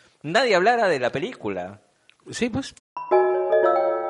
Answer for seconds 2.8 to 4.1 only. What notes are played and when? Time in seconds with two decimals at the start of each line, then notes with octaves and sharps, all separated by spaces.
2.97 B5
3.11 F#4 A#4 D#5 G#5
3.34 C#5
3.50 A4 D#5
3.63 F4 C#5 F5 E6
3.76 G5